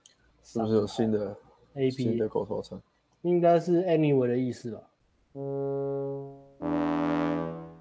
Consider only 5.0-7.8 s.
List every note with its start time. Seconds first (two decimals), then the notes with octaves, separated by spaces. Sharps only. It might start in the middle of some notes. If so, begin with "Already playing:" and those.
5.36 C#3
6.62 E2 D4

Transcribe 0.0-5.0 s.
是不是有新的 A B 新的口头禅？应该是 anyway 的意思吧？